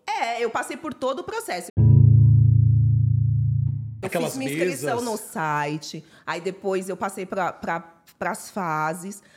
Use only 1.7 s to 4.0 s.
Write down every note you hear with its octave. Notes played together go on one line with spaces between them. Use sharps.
E2 A2 C#3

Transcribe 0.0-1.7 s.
É, eu passei por todo o processo.